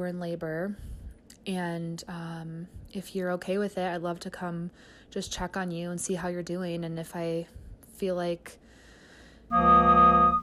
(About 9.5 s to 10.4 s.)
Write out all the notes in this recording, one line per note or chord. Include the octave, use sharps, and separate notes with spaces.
C#2 F3 A#3 D#6